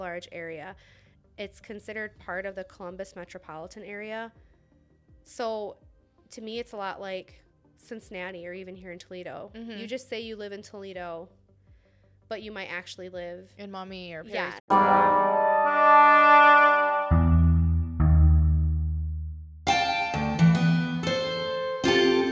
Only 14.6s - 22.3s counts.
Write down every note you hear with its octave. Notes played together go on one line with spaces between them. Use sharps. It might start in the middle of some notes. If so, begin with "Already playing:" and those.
E2 G#2 G3 D5 D6
D#5 A5
D4
E2
D#2
F5 G5 A5
D2
E3
B3
A4 C5
C4 F4 G4 A4